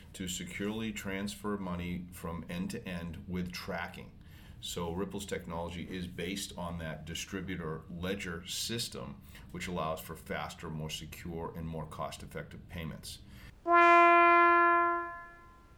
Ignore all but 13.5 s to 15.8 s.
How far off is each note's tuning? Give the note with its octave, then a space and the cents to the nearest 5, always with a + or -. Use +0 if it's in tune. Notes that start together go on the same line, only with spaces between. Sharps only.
F4 -30